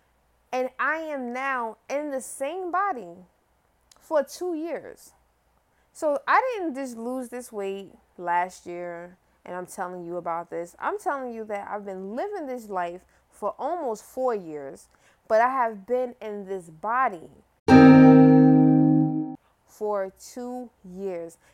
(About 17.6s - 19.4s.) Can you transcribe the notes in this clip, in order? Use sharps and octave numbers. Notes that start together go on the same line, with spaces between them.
D#3 C4 A#4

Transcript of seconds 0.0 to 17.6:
And I am now in the same body for two years. So I didn't just lose this weight last year and I'm telling you about this. I'm telling you that I've been living this life for almost four years, but I have been in this body